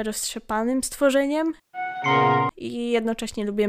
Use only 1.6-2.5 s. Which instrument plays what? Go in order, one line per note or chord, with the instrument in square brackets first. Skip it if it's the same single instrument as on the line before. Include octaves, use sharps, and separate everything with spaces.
[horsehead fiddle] F#5
[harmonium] A#2 B3 [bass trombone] C#3 [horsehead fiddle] A#4 [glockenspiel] C6 C7 C#7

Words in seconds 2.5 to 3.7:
i jednocześnie lubię